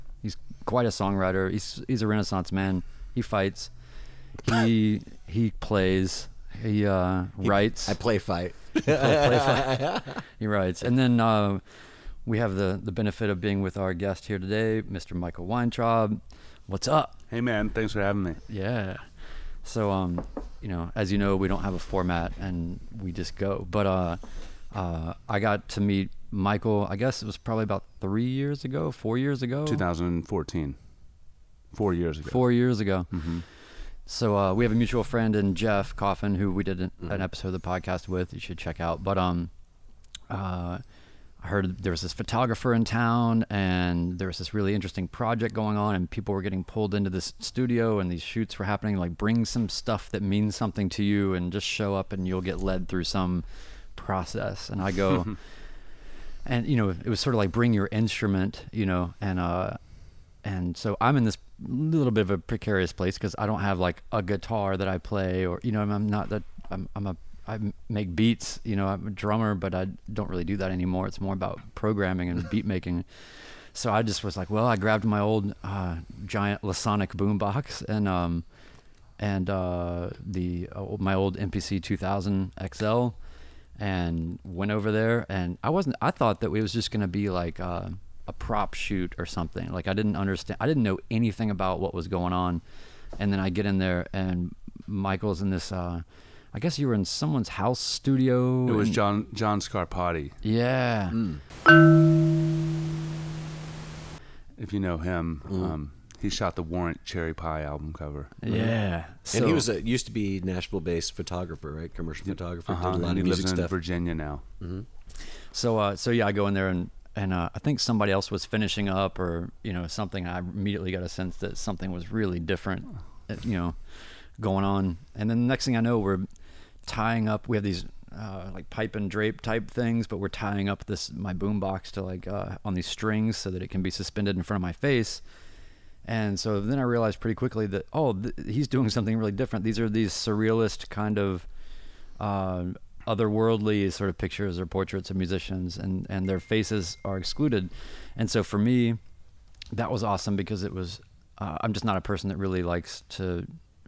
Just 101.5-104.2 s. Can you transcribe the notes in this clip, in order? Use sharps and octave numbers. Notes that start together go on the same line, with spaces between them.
D#3 E4